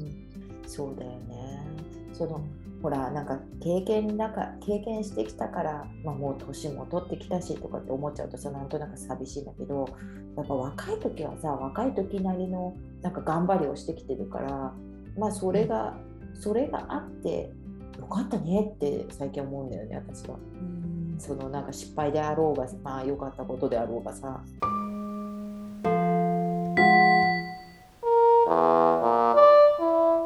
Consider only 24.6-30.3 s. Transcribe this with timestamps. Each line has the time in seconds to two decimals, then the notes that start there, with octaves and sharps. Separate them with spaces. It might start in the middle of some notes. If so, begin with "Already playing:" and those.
24.62 G#3 D6
25.84 F3 A4
26.77 G#3 F4 F#5 B6
28.03 A#4
28.47 E2
29.01 A#2
29.34 D5
29.80 E4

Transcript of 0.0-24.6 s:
うん、そうだよねそのほらなんか経験なんか経験してきたから、まあ、もう年も取ってきたしとかって思っちゃうとさなんとなく寂しいんだけどやっぱ若い時はさ若い時なりのなんか頑張りをしてきてるからまあそれが、それがあってよかったねって最近思うんだよね私は。そのなんか失敗であろうがまあ良かったことであろうがさ